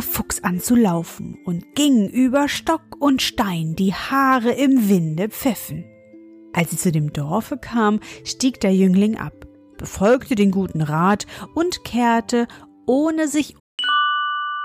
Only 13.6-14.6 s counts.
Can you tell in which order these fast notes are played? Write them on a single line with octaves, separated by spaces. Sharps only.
F#7 F#6 D6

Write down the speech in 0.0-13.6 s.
Fuchs an zu laufen und ging über Stock und Stein, die Haare im Winde pfiffen. Als sie zu dem Dorfe kam, stieg der Jüngling ab, befolgte den guten Rat und kehrte, ohne sich